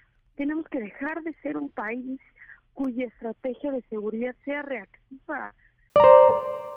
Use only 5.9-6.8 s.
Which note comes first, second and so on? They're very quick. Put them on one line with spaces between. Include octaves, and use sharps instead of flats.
D5 A#5 C5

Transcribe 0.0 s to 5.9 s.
Tenemos que dejar de ser un país cuya estrategia de seguridad sea reactiva